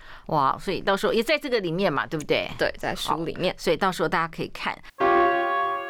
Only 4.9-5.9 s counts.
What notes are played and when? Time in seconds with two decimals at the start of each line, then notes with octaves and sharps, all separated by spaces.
5.00 F4 G4 C#5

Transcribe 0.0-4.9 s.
哇，所以到时候也在这个里面嘛，对不对？对，在书里面，所以到时候大家可以看。